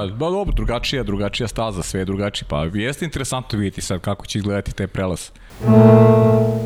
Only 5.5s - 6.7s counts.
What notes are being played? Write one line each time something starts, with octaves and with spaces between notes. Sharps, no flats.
A#2 A3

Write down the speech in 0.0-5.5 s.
da, da, dobro, drugačija, drugačija staza, sve je drugačije. Pa jeste interesantno vidjeti sad kako će izgledati taj prelaz.